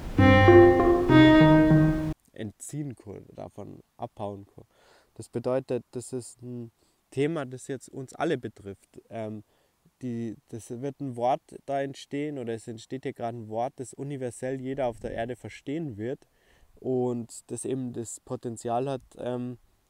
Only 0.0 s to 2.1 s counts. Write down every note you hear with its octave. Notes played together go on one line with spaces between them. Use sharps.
G2 C4
F4
F4
C3 D#4
D#3
D#3